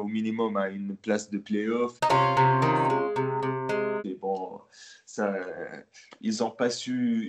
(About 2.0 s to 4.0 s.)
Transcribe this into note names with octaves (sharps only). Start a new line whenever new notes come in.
D#4
C3 C#4 F4
C3
D#3
G#3
C3
C3
G#3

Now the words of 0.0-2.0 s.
minimum à une place de playoff